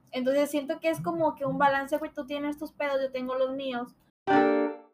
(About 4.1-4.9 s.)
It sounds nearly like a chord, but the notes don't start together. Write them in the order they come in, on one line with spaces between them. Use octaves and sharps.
G4 D4 A#3 A4